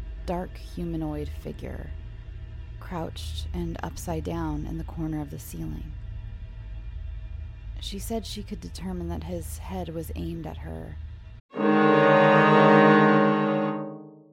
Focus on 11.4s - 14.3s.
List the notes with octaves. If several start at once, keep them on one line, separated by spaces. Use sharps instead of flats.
D3 D#3 G#3 C#5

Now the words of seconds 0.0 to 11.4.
dark humanoid figure, crouched and upside down in the corner of the ceiling. She said she could determine that his head was aimed at her